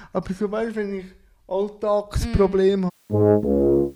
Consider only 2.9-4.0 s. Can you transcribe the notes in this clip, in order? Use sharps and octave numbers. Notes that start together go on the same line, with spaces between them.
G#2 G#3
C#2